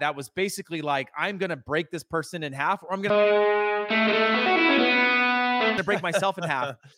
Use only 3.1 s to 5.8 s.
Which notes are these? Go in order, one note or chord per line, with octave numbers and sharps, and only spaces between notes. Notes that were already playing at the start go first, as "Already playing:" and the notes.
Already playing: G#3
A3
G#3
A3
B3
F#4
E4
C#4
B3
A3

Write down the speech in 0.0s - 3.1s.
That was basically like, I'm going to break this person in half, or I'm going